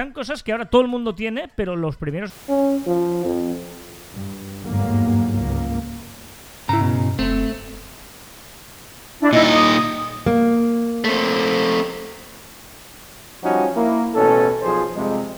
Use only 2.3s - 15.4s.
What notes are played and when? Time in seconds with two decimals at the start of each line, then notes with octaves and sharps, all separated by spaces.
2.49 C#4
2.86 F3
3.25 F2
4.14 G2
4.64 G1 E2 G#2 F#3 A#3
5.34 C#2 A#3
6.69 G#2 C#3 E4 A#5
6.81 G2 B2
7.19 F1 A3 C4
9.20 D4 E4
9.33 A#2 D#4 E4 D#5
9.46 D#6
10.26 A#3
11.04 A3 C4
13.43 F3 G3 C#4 D#4 F#4
13.75 A#3 E4
14.15 A1 B2 C#4 A4
14.63 B1 F3 G#4 C5
14.95 F2 C3 G3 G#3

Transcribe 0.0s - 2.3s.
son cosas que ahora todo el mundo tiene, pero los primeros